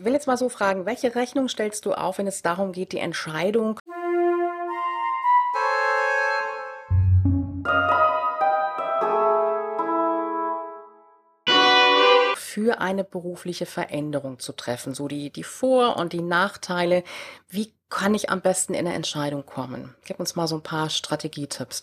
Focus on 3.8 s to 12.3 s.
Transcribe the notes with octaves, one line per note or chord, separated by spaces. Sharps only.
F4
A#5 C6
B5
A4 C5 C#5 G#5
F#2
C#4
D#5 F5
D#5 B5
G5
E5
A3 G#4 A4
E4
D4 F#4 B4
G4 C5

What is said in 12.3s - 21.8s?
für eine berufliche Veränderung zu treffen? So die, die Vor- und die Nachteile. Wie kann ich am besten in eine Entscheidung kommen? Gib uns mal so ein paar Strategietipps